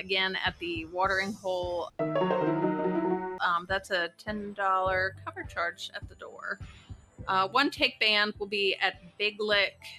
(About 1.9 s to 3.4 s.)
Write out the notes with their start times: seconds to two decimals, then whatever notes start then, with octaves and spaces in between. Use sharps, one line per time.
1.99 D#3 E5
2.15 C#5
2.21 F#3
2.30 C5
2.41 D#3
2.46 E4
2.62 F#3 D#4
2.79 D#4
2.84 F#3
2.95 E4
3.05 F#3
3.10 F#4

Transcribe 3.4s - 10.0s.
Um, that's a ten dollar cover charge at the door. Uh, one take band will be at Big Lick